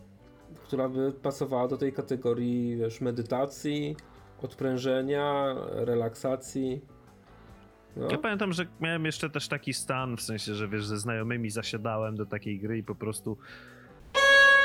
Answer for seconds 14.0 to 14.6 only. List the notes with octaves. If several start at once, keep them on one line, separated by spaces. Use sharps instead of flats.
C#5